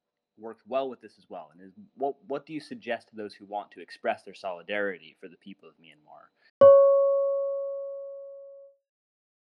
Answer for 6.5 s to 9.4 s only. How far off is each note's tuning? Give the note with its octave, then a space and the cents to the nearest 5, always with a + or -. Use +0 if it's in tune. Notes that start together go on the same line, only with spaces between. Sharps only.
C#5 +0 C#6 +0